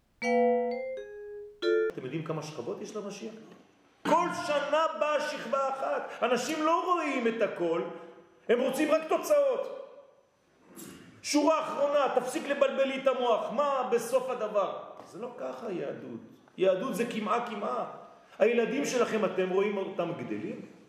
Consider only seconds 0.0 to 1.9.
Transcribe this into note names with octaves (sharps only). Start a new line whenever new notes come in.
A#3 B4 F5 G5
C5
G#4
F4 F#4 A4 D5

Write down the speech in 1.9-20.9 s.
אתם יודעים כמה שכבות יש למשיח? כל שנה באה שכבה אחת. אנשים לא רואים את הכל, הם רוצים רק תוצאות. שורה אחרונה, תפסיק לבלבל לי את המוח. מה בסוף הדבר? זה לא ככה יהדות. יהדות זה כמעה כמעה. הילדים שלכם, אתם רואים אותם גדלים?